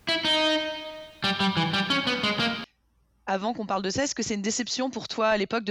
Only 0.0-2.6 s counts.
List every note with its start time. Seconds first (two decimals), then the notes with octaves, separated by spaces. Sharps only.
0.08 E4
0.25 D#4
1.24 G3
1.40 G3
1.57 E3
1.73 G3
1.90 C#4
2.07 B3
2.23 G#3
2.39 A#3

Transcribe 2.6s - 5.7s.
Avant qu'on parle de ça, est-ce que c'est une déception pour toi à l'époque de